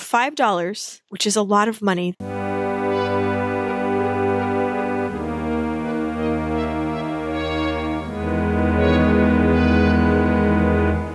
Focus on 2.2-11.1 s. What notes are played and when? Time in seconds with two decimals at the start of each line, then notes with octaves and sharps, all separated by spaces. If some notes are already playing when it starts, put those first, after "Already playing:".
Already playing: G2 G3 B3
2.85 B4
3.59 A#4
3.96 G#4
4.33 A#4
4.69 G#4
5.06 D#2 D#3 A#3 G#4
5.42 A#4
5.80 B4
6.16 D#5
6.53 E5
6.89 E5
7.26 C#5
8.00 E2 D#3 G#3 B3
8.74 C#5
9.47 B4